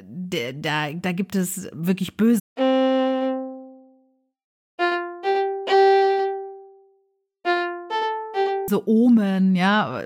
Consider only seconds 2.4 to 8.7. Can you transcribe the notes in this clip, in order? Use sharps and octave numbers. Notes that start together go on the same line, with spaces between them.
C4
F4
G4
G4
F4
A4
G4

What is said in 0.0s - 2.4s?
da, da gibt es wirklich böse